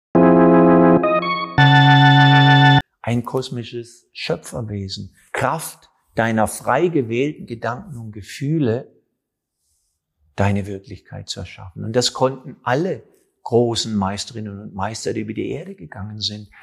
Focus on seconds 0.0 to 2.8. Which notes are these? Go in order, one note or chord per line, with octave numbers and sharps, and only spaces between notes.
F3 C4 E4 G#4
D#5
C#6
C#3 F#5 A5 A6